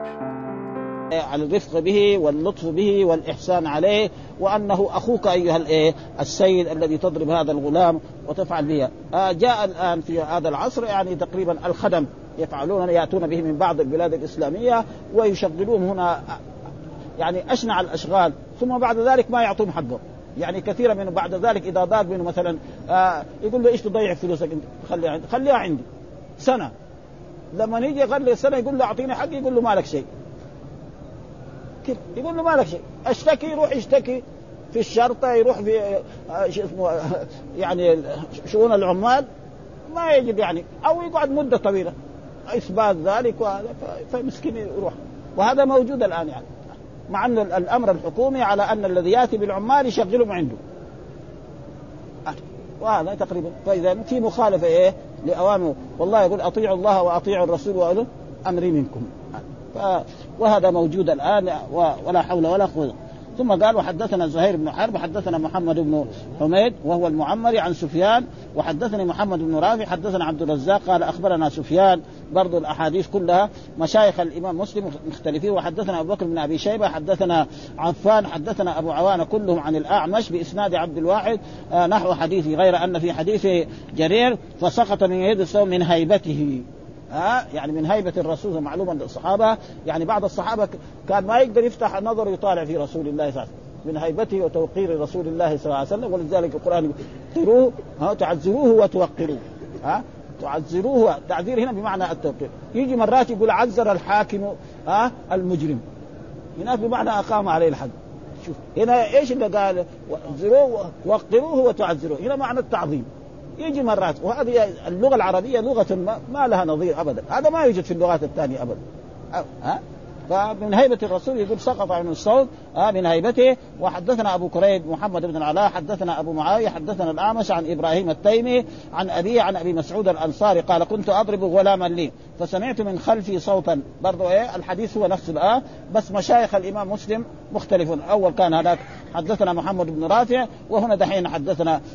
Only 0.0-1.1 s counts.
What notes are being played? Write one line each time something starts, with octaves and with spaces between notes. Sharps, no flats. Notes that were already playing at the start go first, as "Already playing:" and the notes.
Already playing: D2 A3
C3
G3
C4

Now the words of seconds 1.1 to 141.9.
على الرفق به واللطف به والإحسان عليه وأنه أخوك أيها الايه السيد الذي تضرب هذا الغلام وتفعل به. آه جاء الآن في هذا العصر يعني تقريبا الخدم يفعلون يأتون به من بعض البلاد الإسلامية ويشغلون هنا يعني أشنع الأشغال ثم بعد ذلك ما يعطون حقه يعني كثيرا من بعد ذلك إذا ضاق منه مثلا آه يقول له إيش تضيع فلوسك أنت؟ خليها عندي خليها عندي. سنة. لما يجي يغلي السنة يقول له أعطيني حقي يقول له ما لك شيء يقول له ما لك شيء. أشتكي يروح يشتكي. في الشرطة يروح في آه، شو اسمه يعني شؤون العمال. ما يجد يعني. أو يقعد مدة طويلة. إثبات ذلك وهذا فمسكين يروح. وهذا موجود الآن يعني. مع أن الأمر الحكومي على أن الذي يأتي بالعمال يشغلهم عنده. وهذا تقريبا. فإذا في مخالفة إيه؟ لاوامره والله يقول أطيعوا الله وأطيعوا الرسول وأولو امري منكم. وهذا موجود الآن ولا حول ولا قوة. ثم قال وحدثنا زهير بن حرب وحدثنا محمد بن حميد وهو المعمري عن سفيان وحدثني محمد بن رافع حدثنا عبد الرزاق قال أخبرنا سفيان برضو الأحاديث كلها مشايخ الإمام مسلم مختلفين وحدثنا أبو بكر بن أبي شيبة حدثنا عفان حدثنا أبو عوانة كلهم عن الأعمش بإسناد عبد الواحد آه نحو حديثه غير أن في حديث جرير فسقط من يد الصوم من هيبته. ها يعني من هيبة الرسول معلومه الصحابه يعني بعض الصحابة كان ما يقدر يفتح نظره يطالع في رسول الله صلى الله عليه وسلم. من هيبته وتوقير رسول الله صلى الله عليه وسلم ولذلك القرآن يقول ها تعزروه وتوقروه. ها تعزروه. تعذير هنا بمعنى التوقير. يجي مرات يقول عزر الحاكم ها المجرم. هناك بمعنى أقام عليه الحد. شوف هنا إيش اللي قال؟ وعزروه وقروه وتعزروه. هنا معنى التعظيم. يجي مرات وهذه اللغة العربية لغة ما, ما لها نظير ابدا. هذا ما يوجد في اللغات الثانية ابدا. ها؟ فمن هيبة الرسول يقول سقط عن الصوت آه من هيبته. وحدثنا أبو كريب محمد بن العلاء حدثنا أبو معاوية حدثنا الأعمش عن إبراهيم التيمي عن أبي عن أبي مسعود الأنصاري قال كنت أضرب غلاما لي. فسمعت من خلفي صوتا. برضو إيه الحديث هو نفس الآن بس مشايخ الإمام مسلم مختلفون أول كان هذاك حدثنا محمد بن رافع وهنا دحين حدثنا